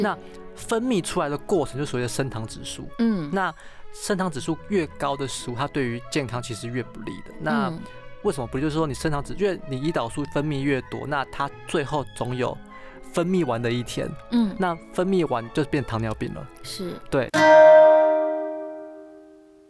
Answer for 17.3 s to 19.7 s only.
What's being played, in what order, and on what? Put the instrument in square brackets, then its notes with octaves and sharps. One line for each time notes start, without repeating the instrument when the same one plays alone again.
[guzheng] D#4 F4 G4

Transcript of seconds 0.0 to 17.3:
那分泌出来的过程就所谓的升糖指数。嗯。那升糖指数越高的食物，它对于健康其实越不利的。那为什么不利？就是说你升糖指，因为你胰岛素分泌越多，那它最后总有分泌完的一天。嗯，那分泌完就变糖尿病了。是，对。